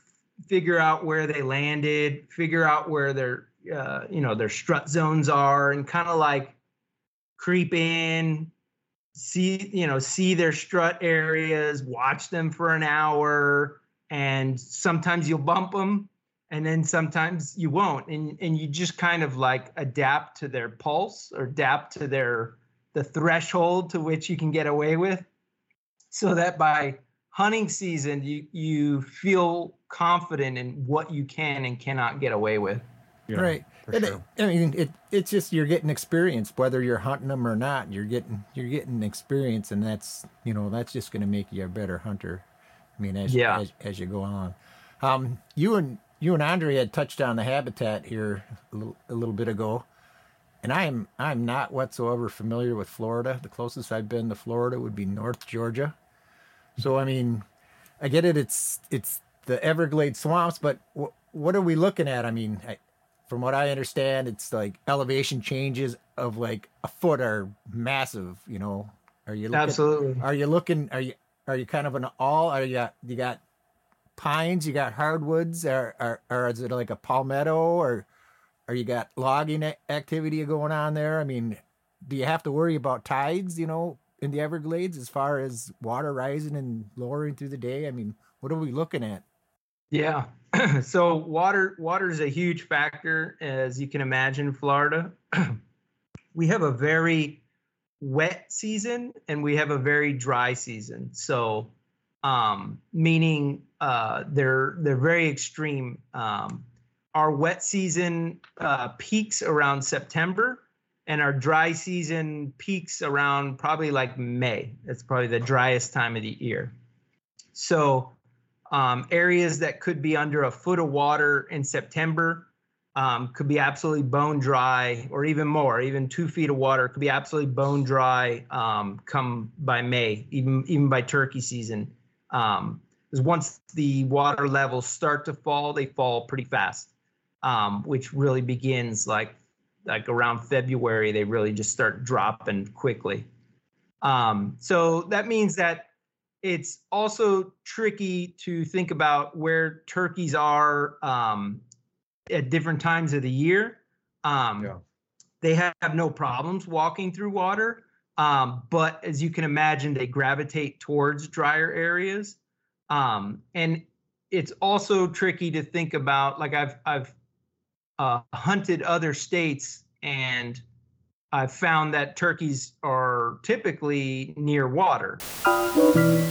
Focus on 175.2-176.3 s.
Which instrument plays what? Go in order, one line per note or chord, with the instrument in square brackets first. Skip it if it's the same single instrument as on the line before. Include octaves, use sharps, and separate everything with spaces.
[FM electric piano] F4 D5 G5 B5 D#6 F6
D4 D#4 B4 C#5
B2 E3 D5 F6 B6